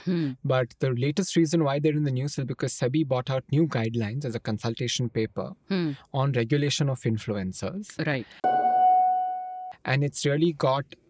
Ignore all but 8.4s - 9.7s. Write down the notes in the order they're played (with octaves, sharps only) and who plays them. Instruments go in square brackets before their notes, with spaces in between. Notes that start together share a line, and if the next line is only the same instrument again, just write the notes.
[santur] F#5